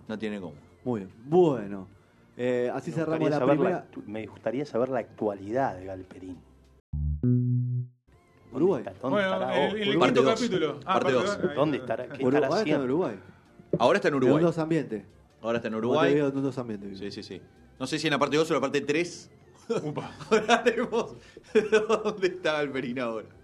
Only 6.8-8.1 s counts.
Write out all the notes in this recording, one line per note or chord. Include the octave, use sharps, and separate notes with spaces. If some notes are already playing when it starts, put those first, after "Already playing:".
D2
B2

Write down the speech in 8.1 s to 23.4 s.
¿Dónde Uruguay. está- ¿Dónde Bueno, estará el, hoy? el quinto capítulo. Ah, Parte dos. dos. Ahí. ¿Dónde estará? ¿Qué Uruguay, estará está en haciendo? Uruguay. Ahora está en En Uruguay. un dos ambientes. Ahora está en Uruguay. Uruguay. en un dos ambientes. Sí, sí, sí. No sé si en la parte 2 o en la parte 3 Upa. de dónde está Galperín ahora.